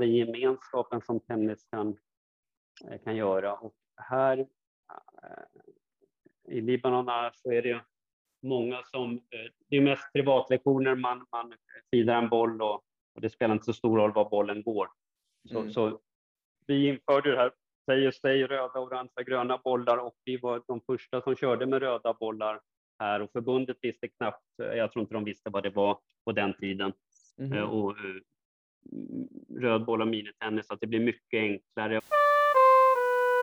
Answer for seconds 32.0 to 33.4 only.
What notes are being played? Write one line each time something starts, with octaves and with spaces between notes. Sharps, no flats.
D5
C5
B4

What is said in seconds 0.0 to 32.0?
den gemenskapen som tennis kan, eh, kan göra. Och här eh, i Libanon så är det många som, eh, det är mest privatlektioner, man, man fidar en boll och, och det spelar inte så stor roll var bollen går. Så, Mm. så vi införde det här, säg och säg, röda, orangea, gröna bollar och vi var de första som körde med röda bollar här och förbundet visste knappt, jag tror inte de visste vad det var på den tiden. Eh, Och eh, röd boll och minitennis, så att det blir mycket enklare.